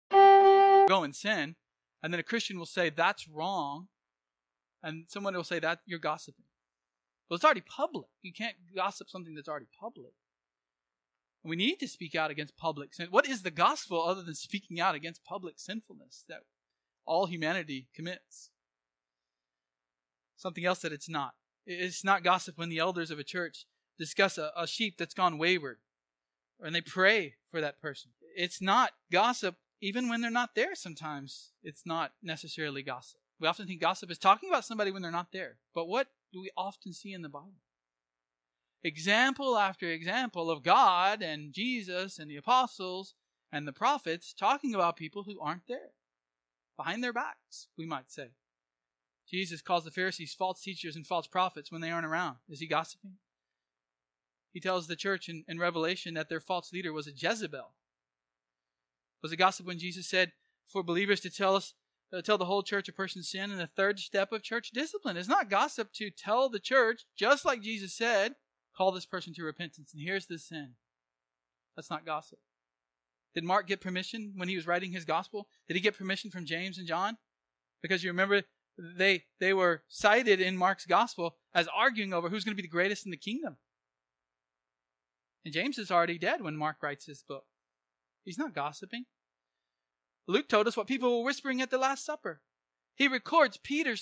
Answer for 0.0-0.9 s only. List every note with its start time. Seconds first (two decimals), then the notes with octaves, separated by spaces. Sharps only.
0.13 G4
0.43 G4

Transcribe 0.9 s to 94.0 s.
go and sin, and then a Christian will say, that's wrong, and someone will say that you're gossiping. Well, it's already public. You can't gossip something that's already public. We need to speak out against public sin. What is the gospel other than speaking out against public sinfulness that all humanity commits? Something else that it's not. It's not gossip when the elders of a church discuss a, a sheep that's gone wayward and they pray for that person. It's not gossip even when they're not there sometimes. It's not necessarily gossip. We often think gossip is talking about somebody when they're not there. But what do we often see in the Bible? Example after example of God and Jesus and the apostles and the prophets talking about people who aren't there. Behind their backs, we might say. Jesus calls the Pharisees false teachers and false prophets when they aren't around. Is he gossiping? He tells the church in, in Revelation that their false leader was a Jezebel. Was it gossip when Jesus said for believers to tell us uh, tell the whole church a person's sin and the third step of church discipline. It's not gossip to tell the church, just like Jesus said, call this person to repentance, and here's the sin. That's not gossip. Did Mark get permission when he was writing his gospel? Did he get permission from James and John? Because you remember they they were cited in Mark's gospel as arguing over who's going to be the greatest in the kingdom. And James is already dead when Mark writes his book. He's not gossiping. Luke told us what people were whispering at the Last Supper. He records Peter's